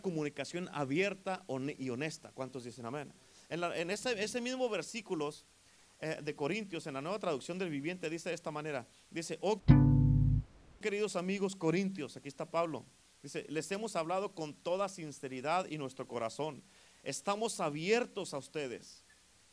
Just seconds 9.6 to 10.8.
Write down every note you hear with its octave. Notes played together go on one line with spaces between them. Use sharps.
G#1 C#3 B3 D4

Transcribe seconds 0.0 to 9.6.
comunicación abierta y honesta. ¿Cuántos dicen amén? En, ese, mismo versículos eh, de Corintios, en la nueva traducción del viviente, dice de esta manera: Dice, oh